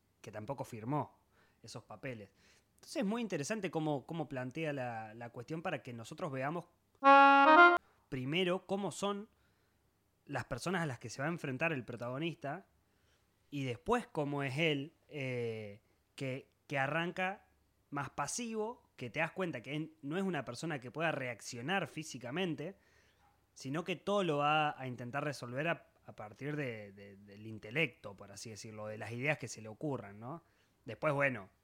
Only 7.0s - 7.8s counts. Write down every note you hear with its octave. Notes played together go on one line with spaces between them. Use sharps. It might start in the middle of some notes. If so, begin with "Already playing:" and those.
C#4
D#4
F4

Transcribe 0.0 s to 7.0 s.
que tampoco firmó esos papeles. Entonces es muy interesante cómo, cómo plantea la, la cuestión para que nosotros veamos